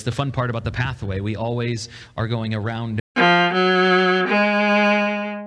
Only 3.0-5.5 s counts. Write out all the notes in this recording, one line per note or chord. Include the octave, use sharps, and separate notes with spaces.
F3
F#3
G#3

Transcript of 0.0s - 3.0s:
the fun part about the pathway. We always are going around